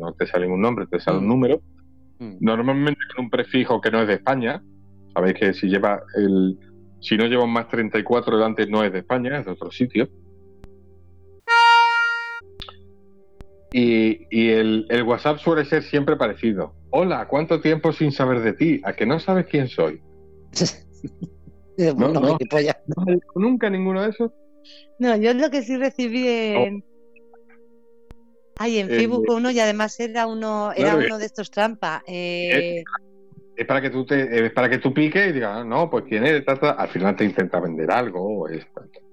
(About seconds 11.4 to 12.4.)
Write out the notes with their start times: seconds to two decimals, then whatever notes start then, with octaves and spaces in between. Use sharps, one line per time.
11.49 A#4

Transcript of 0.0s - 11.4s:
no te sale un nombre, te sale un mm. número. Mm. Normalmente con un prefijo que no es de España. Sabéis que si lleva el, si no lleva más 34 delante, no es de España, es de otro sitio.